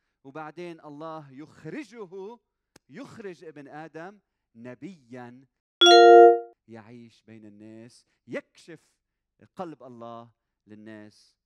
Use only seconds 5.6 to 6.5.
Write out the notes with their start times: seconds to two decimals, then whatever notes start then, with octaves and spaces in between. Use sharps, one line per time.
5.81 F4
5.86 F5
5.91 A#4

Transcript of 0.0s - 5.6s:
وبعدين الله يخرجه يخرج ابن آدم نبيا